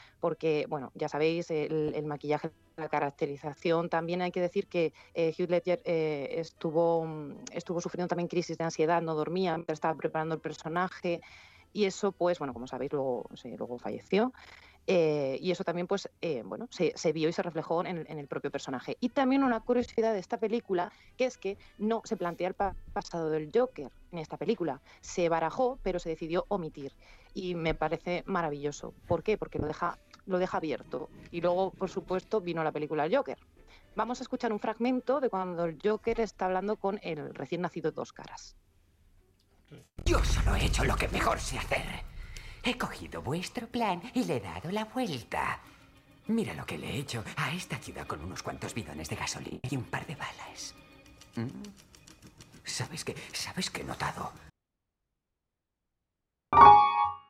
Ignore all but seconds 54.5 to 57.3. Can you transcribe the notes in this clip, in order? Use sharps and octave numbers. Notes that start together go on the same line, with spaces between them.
G#5 A#5 C#6 D6